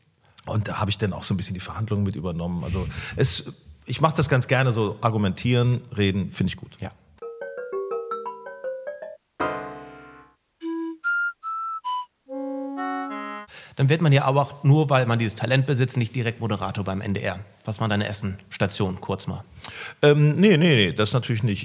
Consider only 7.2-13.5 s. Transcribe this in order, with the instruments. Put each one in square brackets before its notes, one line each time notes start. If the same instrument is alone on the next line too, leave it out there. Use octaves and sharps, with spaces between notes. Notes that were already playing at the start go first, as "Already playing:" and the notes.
[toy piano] A#4
C#5
B4
G4
A#4
E6
B5
C#5
C5
D5
D#5
[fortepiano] C2 D3 B4 C5 D#5 F6
[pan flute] E4
F6
E6
B5
[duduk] C#4 [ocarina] C5
[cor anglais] F#4 [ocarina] E6
[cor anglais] G#3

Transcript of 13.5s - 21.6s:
Dann wird man ja aber auch nur, weil man dieses Talent besitzt, nicht direkt Moderator beim NDR. Was waren deine ersten Stationen, kurz mal? Ähm, nee, nee, nee, das natürlich nicht.